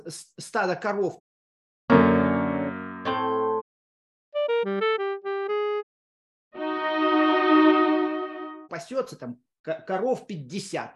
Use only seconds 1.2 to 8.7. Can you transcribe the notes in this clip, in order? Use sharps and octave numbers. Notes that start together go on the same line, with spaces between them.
F#2 D3 A#3 C#4
A2 C4 G5
D5
A#4
G3
A4
G4
G4
G#4
D#4 F#4 D#5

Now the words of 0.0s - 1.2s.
стадо коров